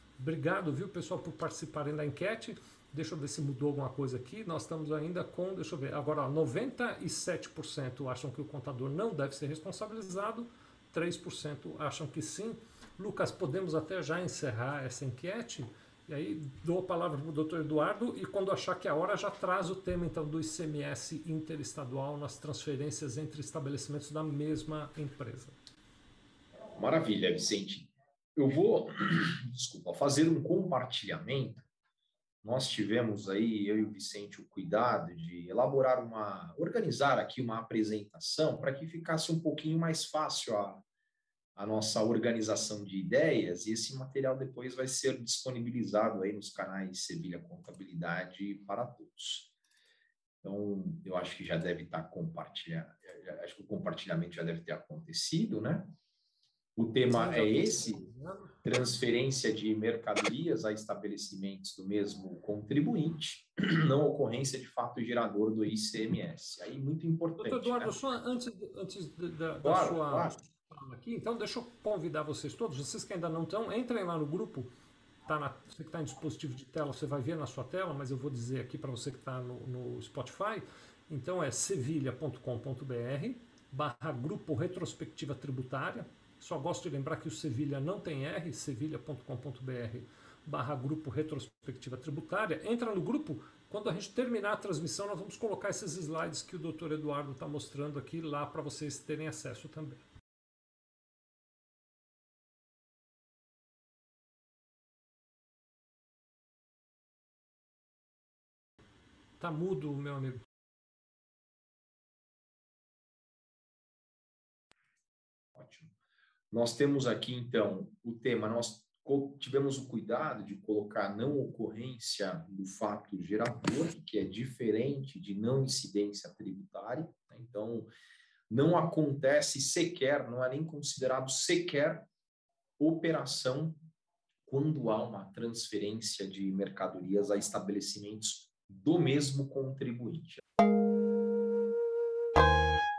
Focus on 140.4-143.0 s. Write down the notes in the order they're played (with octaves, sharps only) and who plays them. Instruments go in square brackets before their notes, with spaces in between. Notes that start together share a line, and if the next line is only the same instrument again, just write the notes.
[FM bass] G#3 [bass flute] A#4 [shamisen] F5
[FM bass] D#2 [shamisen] E3 E4 C5 [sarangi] G#5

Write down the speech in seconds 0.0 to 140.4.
Obrigado, viu, pessoal, por participarem da enquete. Deixa eu ver se mudou alguma coisa aqui. Nós estamos ainda com, deixa eu ver, agora ó, 97% acham que o contador não deve ser responsabilizado, 3% acham que sim. Lucas, podemos até já encerrar essa enquete? E aí dou a palavra para o doutor Eduardo e quando achar que é a hora já traz o tema então do ICMS interestadual nas transferências entre estabelecimentos da mesma empresa. Maravilha, Vicente. Eu vou, desculpa, fazer um compartilhamento. Nós tivemos aí, eu e o Vicente, o cuidado de elaborar uma, organizar aqui uma apresentação para que ficasse um pouquinho mais fácil a, a nossa organização de ideias e esse material depois vai ser disponibilizado aí nos canais Sevilha Contabilidade para todos. Então, eu acho que já deve estar compartilhado, acho que o compartilhamento já deve ter acontecido, né? O tema é esse: transferência de mercadorias a estabelecimentos do mesmo contribuinte, não ocorrência de fato gerador do ICMS. Aí, muito importante. Doutor Eduardo, né? só antes, antes da, da sua. Claro aqui, então deixa eu convidar vocês todos, vocês que ainda não estão, entrem lá no grupo. Tá na, você que está em dispositivo de tela, você vai ver na sua tela, mas eu vou dizer aqui para você que está no, no Spotify. Então é sevilha.com.br barra grupo retrospectiva tributária. Só gosto de lembrar que o Sevilha não tem R, sevilha.com.br barra grupo retrospectiva tributária. Entra no grupo, quando a gente terminar a transmissão, nós vamos colocar esses slides que o doutor Eduardo está mostrando aqui lá para vocês terem acesso também. Tá mudo, meu amigo. Ótimo. Nós temos aqui, então, o tema, nós tivemos o cuidado de colocar não ocorrência do fato gerador, que é diferente de não incidência tributária. Né? Então, não acontece sequer, não é nem considerado sequer operação quando há uma transferência de mercadorias a estabelecimentos do mesmo contribuinte.